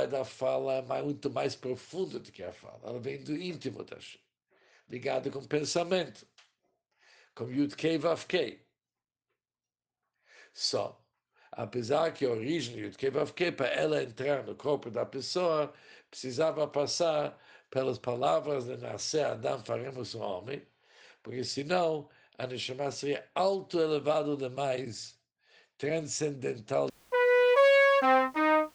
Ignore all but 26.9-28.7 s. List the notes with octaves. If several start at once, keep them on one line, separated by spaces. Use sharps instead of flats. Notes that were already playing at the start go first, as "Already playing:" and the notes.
B4
C#5
C4
D#4